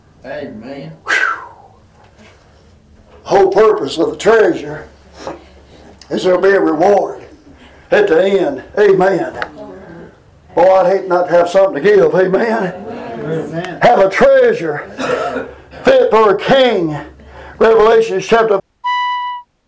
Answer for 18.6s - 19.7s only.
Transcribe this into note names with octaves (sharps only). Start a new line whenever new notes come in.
B5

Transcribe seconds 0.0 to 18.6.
Amen. whole purpose of the treasure is there'll be a reward at the end. Amen. Boy, I'd hate not to have something to give. Amen. Have a treasure fit for a king. Revelation chapter